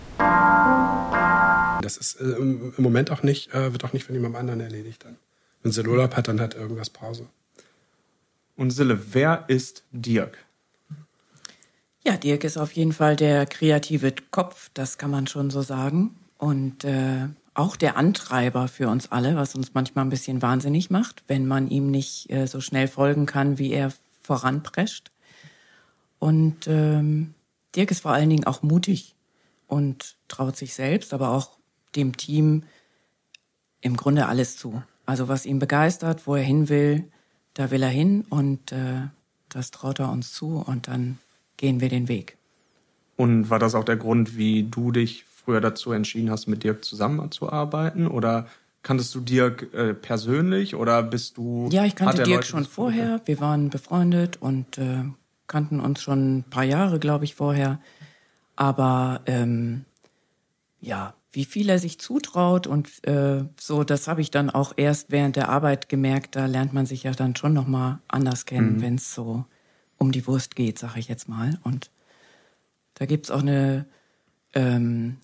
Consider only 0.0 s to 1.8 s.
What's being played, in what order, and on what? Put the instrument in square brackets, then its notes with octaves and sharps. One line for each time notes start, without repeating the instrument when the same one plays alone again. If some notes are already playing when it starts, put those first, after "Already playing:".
[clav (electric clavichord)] G2 F3 A#3 [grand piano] D4
[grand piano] C4
[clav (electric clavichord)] G2 F3 A#3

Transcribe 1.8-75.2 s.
Das ist äh, im Moment auch nicht, äh, wird auch nicht von jemandem anderen erledigt dann. Wenn sie Urlaub hat, dann hat irgendwas Pause. Und Sille, wer ist Dirk? Ja, Dirk ist auf jeden Fall der kreative Kopf, das kann man schon so sagen. Und äh, auch der Antreiber für uns alle, was uns manchmal ein bisschen wahnsinnig macht, wenn man ihm nicht äh, so schnell folgen kann, wie er voranprescht. Und ähm, Dirk ist vor allen Dingen auch mutig und traut sich selbst, aber auch dem Team im Grunde alles zu. Also was ihn begeistert, wo er hin will, da will er hin und äh, das traut er uns zu und dann gehen wir den Weg. Und war das auch der Grund, wie du dich früher dazu entschieden hast, mit Dirk zusammenzuarbeiten? Oder kanntest du Dirk äh, persönlich oder bist du? Ja, ich kannte Dirk Leute, schon vorher. Wir waren befreundet und äh, kannten uns schon ein paar Jahre, glaube ich, vorher. Aber ähm, ja, wie viel er sich zutraut und äh, so, das habe ich dann auch erst während der Arbeit gemerkt. Da lernt man sich ja dann schon noch mal anders kennen, mhm. wenn es so um die Wurst geht, sage ich jetzt mal. Und da gibt's auch eine ähm,